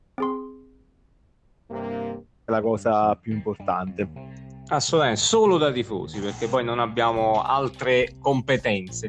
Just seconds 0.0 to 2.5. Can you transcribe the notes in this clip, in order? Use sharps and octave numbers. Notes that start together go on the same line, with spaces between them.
C4 G#4 C6
G2 C3 A#3